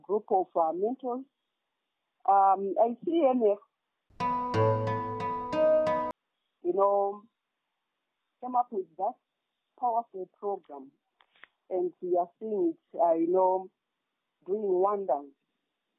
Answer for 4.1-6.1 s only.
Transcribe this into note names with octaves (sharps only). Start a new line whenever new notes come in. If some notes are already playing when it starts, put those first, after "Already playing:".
B3
A2
B3
B3
D#4
B3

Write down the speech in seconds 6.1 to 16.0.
you know, came up with that powerful program, and we are seeing it, uh, you know, doing wonders.